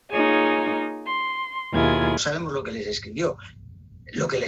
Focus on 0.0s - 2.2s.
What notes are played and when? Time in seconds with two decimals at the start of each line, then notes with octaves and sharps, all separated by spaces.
0.10 A#3 D#4 F4 G#4 C#5 G#5
1.06 C6
1.72 D#2 B2 E4 F4 G#4 G#6